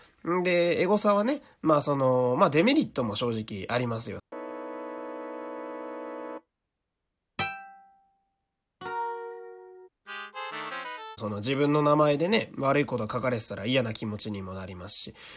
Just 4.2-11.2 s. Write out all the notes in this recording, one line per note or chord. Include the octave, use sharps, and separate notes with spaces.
B3 D#4 E4 A4 B4 C#5
E5 G5
F#4 A#4
G#3 G4
G#4 A4 C5
D#3 A3 D4
F3 C4 C#4
D#4 B4
A4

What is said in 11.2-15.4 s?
その自分の名前でね、悪いこと書かれてたら嫌な気持ちにもなりますし。